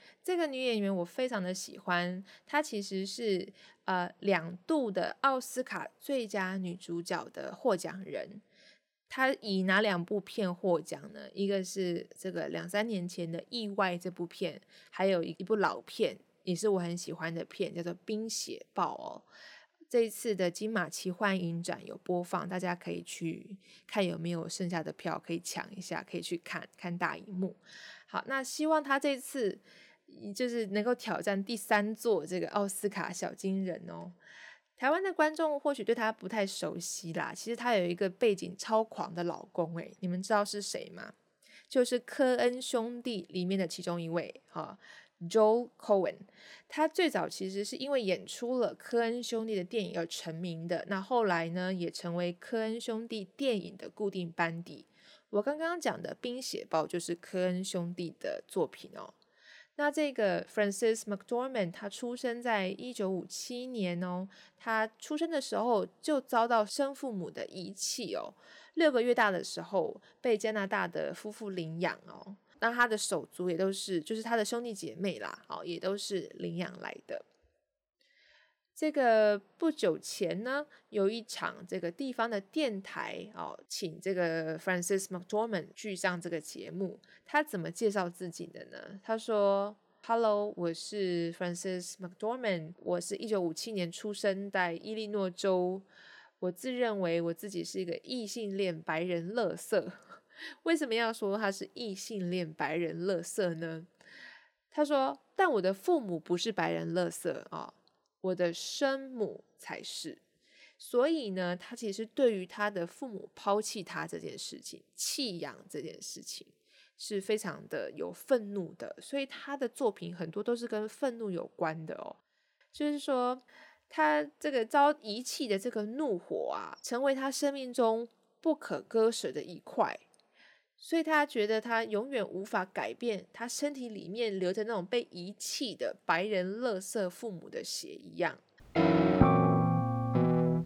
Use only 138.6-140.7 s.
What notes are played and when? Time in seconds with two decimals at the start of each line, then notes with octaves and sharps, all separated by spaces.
138.76 F#2 E3 F#3 D#4 E4 F#4 F5
139.21 A#2 E3 C4 G5 C#6 D6
140.15 B2 E3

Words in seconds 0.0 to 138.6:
这个女演员我非常的喜欢，她其实是呃两度的奥斯卡最佳女主角的获奖人。她以哪两部片获奖呢？一个是这个两三年前的《意外》这部片，还有一部老片，也是我很喜欢的片，叫做《冰雪暴》哦。这一次的金马奇幻影展有播放，大家可以去看有没有剩下的票可以抢一下，可以去看看大荧幕。好，那希望他这次就是能够挑战第三座这个奥斯卡小金人哦。台湾的观众或许对他不太熟悉啦，其实他有一个背景超狂的老公，诶，你们知道是谁吗？就是科恩兄弟里面的其中一位，哈。Joe Cohen，他最早其实是因为演出了科恩兄弟的电影而成名的。那后来呢，也成为科恩兄弟电影的固定班底。我刚刚讲的《冰血暴》就是科恩兄弟的作品哦。那这个 Francis McDormand，他出生在一九五七年哦。他出生的时候就遭到生父母的遗弃哦。六个月大的时候被加拿大的夫妇领养哦。那他的手足也都是，就是他的兄弟姐妹啦，好，也都是领养来的。这个不久前呢，有一场这个地方的电台哦，请这个 Francis McDormand 去上这个节目。他怎么介绍自己的呢？他说：“Hello，我是 Francis McDormand，我是一九五七年出生在伊利诺州。我自认为我自己是一个异性恋白人乐色。”为什么要说他是异性恋白人乐色呢？他说：“但我的父母不是白人乐色啊，我的生母才是。所以呢，他其实对于他的父母抛弃他这件事情、弃养这件事情，是非常的有愤怒的。所以他的作品很多都是跟愤怒有关的哦。就是说，他这个遭遗弃的这个怒火啊，成为他生命中不可割舍的一块。”所以他觉得他永远无法改变他身体里面流着那种被遗弃的白人乐色父母的血一样，